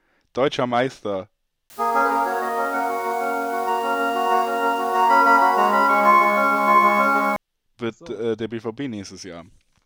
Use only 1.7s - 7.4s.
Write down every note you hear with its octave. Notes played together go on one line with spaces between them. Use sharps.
A#3 G#4
C#4 G#4
B4
A#3 A#4
F#4 C#5
A#3 D#5
C#4
A#3 F#5
F#4
A#3
C#4
A#3
F#4
A#3 A#5
C#4
A#3
F#4
A#3
C#4
A#3
F#4
A#3 A#5
C#4 B5
A#3 B5
F#4 B5
G#3 A#5
C#4 B5
G#3 C#6
F4 C#6
G#3
C#4
G#3
F4
G#3
C#4
G#3